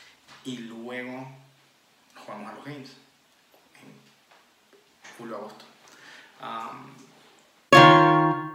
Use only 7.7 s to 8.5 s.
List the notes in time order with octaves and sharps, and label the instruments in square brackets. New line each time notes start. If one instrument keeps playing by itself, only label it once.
[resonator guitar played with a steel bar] D#3 F4 C#5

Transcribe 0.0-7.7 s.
Y luego jugamos a los Games en julio-agosto.